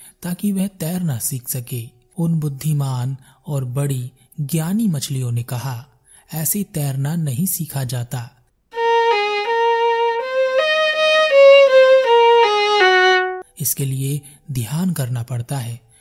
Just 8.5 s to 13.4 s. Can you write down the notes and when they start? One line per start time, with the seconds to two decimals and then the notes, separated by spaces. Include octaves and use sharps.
8.74 A#4
9.11 G#4
9.48 A#4
10.22 C5
10.58 D#5
10.95 D#5
11.33 C#5
11.69 C5
12.07 A#4
12.43 G#4
12.80 F#4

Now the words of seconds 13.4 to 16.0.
इसके लिए ध्यान करना पड़ता है,